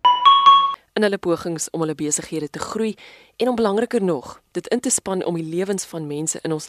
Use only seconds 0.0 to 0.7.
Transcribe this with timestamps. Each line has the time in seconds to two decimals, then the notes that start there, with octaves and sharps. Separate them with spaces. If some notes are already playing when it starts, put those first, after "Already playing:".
0.05 B5
0.26 C#6
0.46 C#6